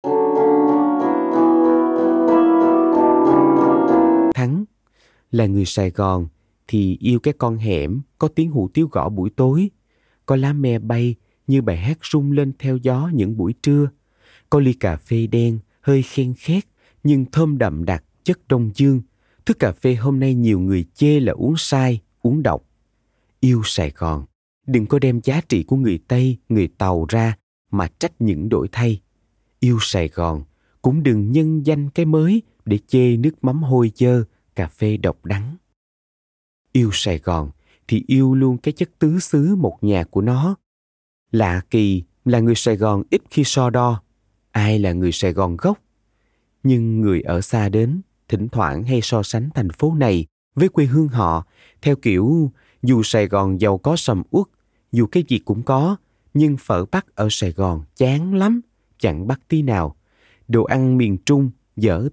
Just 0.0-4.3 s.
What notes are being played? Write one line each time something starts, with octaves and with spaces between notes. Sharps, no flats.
D3 F#3 C#4
D3 A#3 C#4
A#3 C#4 F#4
F#3 B3 E4 A#4
E3 B3 E4
B3 F#4 A#4
G3 B3 E4
A#3 E4 B4 E5
G3 B3 F#4 A#4
B2 A#3 D4
C#3 E3 G3 C#4
B2 F#3 A#3
A#2 F#3 B3 E4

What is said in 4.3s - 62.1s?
thắn. Là người Sài Gòn thì yêu cái con hẻm có tiếng hủ tiếu gõ buổi tối, có lá me bay như bài hát rung lên theo gió những buổi trưa, có ly cà phê đen hơi khen khét nhưng thơm đậm đặc chất đông dương. Thức cà phê hôm nay nhiều người chê là uống sai, uống độc. Yêu Sài Gòn, đừng có đem giá trị của người Tây, người Tàu ra mà trách những đổi thay. Yêu Sài Gòn, cũng đừng nhân danh cái mới để chê nước mắm hôi dơ, cà phê độc đắng. Yêu Sài Gòn thì yêu luôn cái chất tứ xứ một nhà của nó. Lạ kỳ là người Sài Gòn ít khi so đo. Ai là người Sài Gòn gốc? Nhưng người ở xa đến, thỉnh thoảng hay so sánh thành phố này với quê hương họ theo kiểu dù Sài Gòn giàu có sầm uất, dù cái gì cũng có, nhưng phở bắc ở Sài Gòn chán lắm, chẳng bắt tí nào. Đồ ăn miền Trung dở